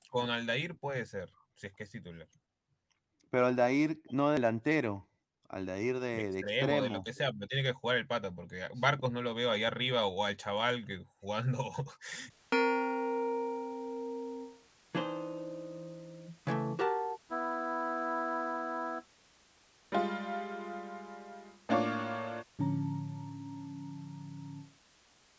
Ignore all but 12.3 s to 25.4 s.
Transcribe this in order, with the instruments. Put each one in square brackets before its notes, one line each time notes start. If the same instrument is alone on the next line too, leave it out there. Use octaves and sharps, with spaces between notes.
[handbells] C4 A#4 A#5 D7
[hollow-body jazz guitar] E3 D4 D#4 C5
C#3 E3 G#3 A3
F#4 G4 A#4 F#5 A5
[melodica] B3 E4
[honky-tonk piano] G3 G#3 F4
A2 A#3 D4 F4 C#5 D6
[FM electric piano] A2 D3 F3 C#4 A5 A#5